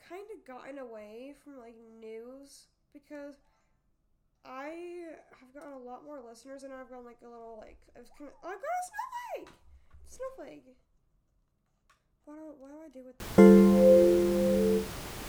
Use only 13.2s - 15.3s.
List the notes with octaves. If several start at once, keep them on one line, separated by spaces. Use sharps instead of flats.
G3 F4 A4 C5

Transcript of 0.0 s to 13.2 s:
kind of gotten away from like news because I have gotten a lot more listeners and I've gotten like a little like I've kind of I got a snowflake, snowflake. What do, what do I do with